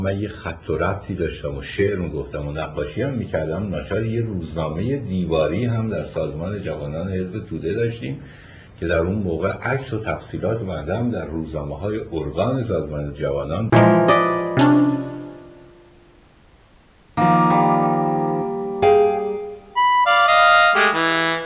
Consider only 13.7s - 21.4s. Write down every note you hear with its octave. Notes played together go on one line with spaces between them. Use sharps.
A#2 E3 F3 G#3 A#4
B4 D5 D#5
C3 C#4 D4
D#3 F3 A#3
G3
G#4 F5 G5
B5
D5 F5
D#5 F5
G#3 A3 G4
E3